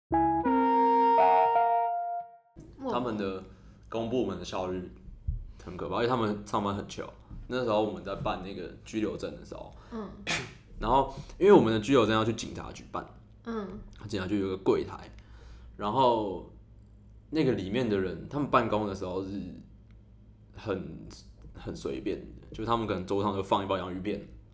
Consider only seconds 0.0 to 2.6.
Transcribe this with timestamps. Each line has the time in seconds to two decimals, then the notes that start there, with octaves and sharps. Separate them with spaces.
0.11 C#2 E4 G#5
0.46 C4 A#4
1.18 E5 F#5 G#5
1.55 F5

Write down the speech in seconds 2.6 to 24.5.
他们的公部门的效率很可怕，而且他们上班很糗。那时候我们在办那个拘留证的时候，嗯然后因为我们的拘留证要去警察局办，嗯警察局有个柜台，然后那个里面的人，他们办公的时候是很很随便的，就他们可能桌上就放一包洋芋片，